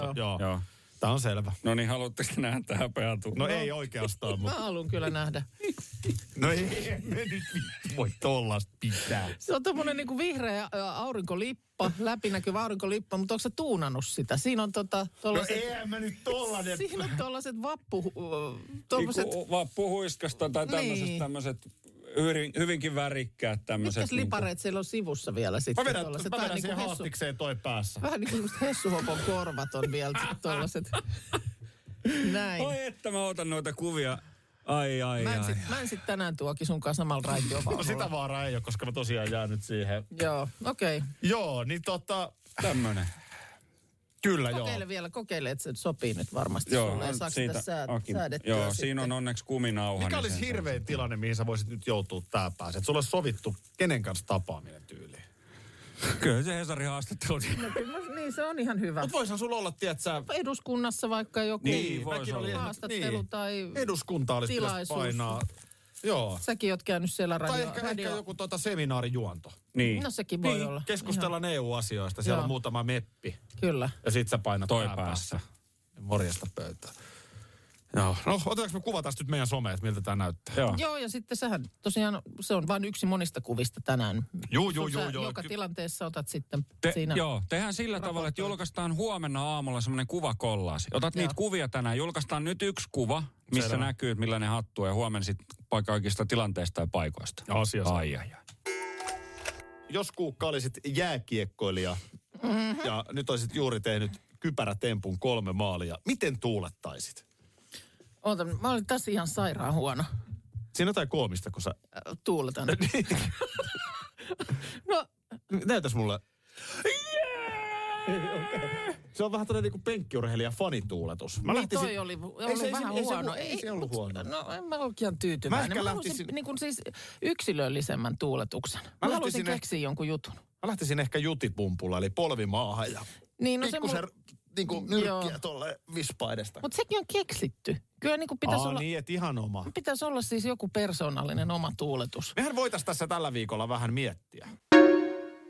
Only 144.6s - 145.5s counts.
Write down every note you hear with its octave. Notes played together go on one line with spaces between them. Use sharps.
D#4 F4 F#4 C#5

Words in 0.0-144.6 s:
Joo. Joo. Joo. Tämä on selvä. No niin, haluatteko nähdä häpeän No ei oikeastaan, Mä mutta... haluan kyllä nähdä. No ei, me nyt voi tollasta pitää. Se on tommonen niinku vihreä ä, aurinkolippa, läpinäkyvä aurinkolippa, mutta onko sä tuunannut sitä? Siinä on tota, No tollaset, eihän mä nyt tollanen... siinä on tollaset vappu, tommoset, Niinku vappuhuiskasta tai tämmöiset Niin. tämmöiset hyvin, hyvinkin värikkäät tämmöiset. mitkäs lipareet siellä on sivussa vielä Mä sitten? vedän, tollaset, mä vedän siihen hessu, haastikseen toi päässä. vähän niin kuin hessuhopon korvat on vielä tollaset. Näin. Oi että mä otan noita kuvia. Ai, ai, Mä en, ai. sit, mä en sit tänään tuokin sun kanssa samalla No raitiovaunulla. sitä vaaraa ei ole, koska mä tosiaan jään nyt siihen. Joo, okei. Okay. Joo, niin tota... Tämmönen. Kyllä joo. Kokeile vielä, kokeile, että se sopii nyt varmasti Joo, sulle. Saako sitä sää, Akin- säädettyä Joo, sitten? siinä on onneksi kuminauha. Mikä niin olisi sen hirvein tilanne, mihin sä voisit nyt joutua tää päässä? Että sulla olisi sovittu kenen kanssa tapaaminen tyyliin. Kyllä se Hesarin haastattelu. No, kyllä, niin, se on ihan hyvä. Mutta voisihan sulla olla, tiedät sä... Eduskunnassa vaikka joku Niin, vois olla. haastattelu niin. tai Eduskunta olisi tilaisuus. painaa. Joo. Säkin oot käynyt siellä radio. Tai ehkä, radio. ehkä joku tota seminaarijuonto. Niin. No sekin voi olla. Keskustellaan EU-asioista. Siellä Joo. on muutama meppi. Kyllä. Ja sit sä painat Toi pää päässä. Morjesta pöytään. Joo. No, otetaanko me kuva tästä nyt meidän someen, että miltä tämä näyttää? Joo. Joo, ja sitten sähän tosiaan, se on vain yksi monista kuvista tänään. Juu, Sä juu, joo. Joka Ky- tilanteessa otat sitten Te, siinä. Joo, tehdään sillä tavalla, että julkaistaan huomenna aamulla semmoinen kuvakollaasi. Otat Joo. niitä kuvia tänään, julkaistaan nyt yksi kuva, missä Selvä. näkyy, että millainen hattu ja huomenna sitten kaikista tilanteista ja paikoista. Asia selvä. Ai, ai, ai. Jos Kuukka olisit jääkiekkoilija Mm-hmm. ja nyt olisit juuri tehnyt kypärätempun kolme maalia, miten tuulettaisit? Oota, mä olin tässä ihan sairaan huono. Siinä on jotain koomista, kun sä... Äh, Tuuletan. Niin. no, Näytäs mulle. Se on vähän tällainen niinku penkkiurheilija fanituuletus. Mä niin toi oli, oli se- vähän ei se- huono. Ei se ollut huono. No en mä oikein tyytyväinen. Mä Mä, ehkä mä lähtisin- niin kuin siis yksilöllisemmän tuuletuksen. Mä, lähtisin haluaisin ehkä- keksiä jonkun jutun. Mä lähtisin ehkä jutipumpulla, eli polvimaahan ja Niin, no se niinku Joo. nyrkkiä tolle vispaidesta. Mutta sekin on keksitty. Kyllä niin kuin pitäisi Aa, olla, niin, että ihan oma. pitäisi olla siis joku persoonallinen oma tuuletus. Mehän voitaisiin tässä tällä viikolla vähän miettiä.